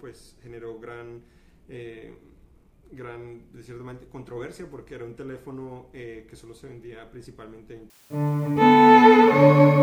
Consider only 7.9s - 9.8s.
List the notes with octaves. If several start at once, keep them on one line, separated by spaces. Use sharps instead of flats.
D3
B3 A4
D3 C#5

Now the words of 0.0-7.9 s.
pues generó gran gran, de cierta manera, controversia porque era un teléfono que solo se vendía principalmente en